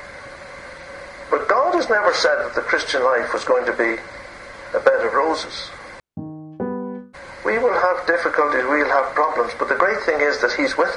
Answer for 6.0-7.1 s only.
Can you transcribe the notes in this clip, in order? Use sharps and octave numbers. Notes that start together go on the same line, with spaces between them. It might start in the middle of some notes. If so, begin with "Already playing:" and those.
D#3
G3 B3